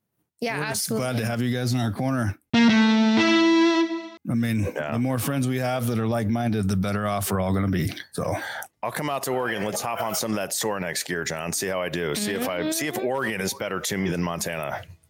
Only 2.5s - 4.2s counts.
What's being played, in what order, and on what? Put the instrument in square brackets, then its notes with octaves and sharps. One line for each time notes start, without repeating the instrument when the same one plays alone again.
[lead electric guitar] A#3
A3
E4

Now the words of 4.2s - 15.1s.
I mean, the more friends we have that are like minded, the better off we're all going to be. So, I'll come out to Oregon. Let's hop on some of that Sorinex gear, John. See how I do. See if I see if Oregon is better to me than Montana.